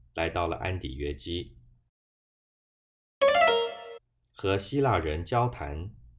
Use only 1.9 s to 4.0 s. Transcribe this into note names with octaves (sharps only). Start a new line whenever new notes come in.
C#5
D5
F5
E5
A#4